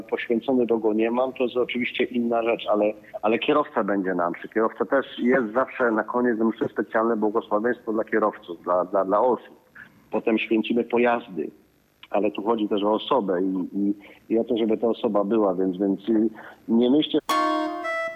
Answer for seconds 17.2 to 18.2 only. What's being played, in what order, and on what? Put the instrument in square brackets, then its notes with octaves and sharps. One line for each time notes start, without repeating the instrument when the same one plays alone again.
[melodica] D#4 [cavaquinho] F4 C#6
[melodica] E5